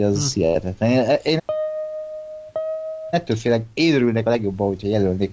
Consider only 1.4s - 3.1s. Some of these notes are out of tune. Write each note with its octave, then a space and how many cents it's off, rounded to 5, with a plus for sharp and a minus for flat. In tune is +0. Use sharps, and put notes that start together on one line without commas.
D#5 -10
D#5 +30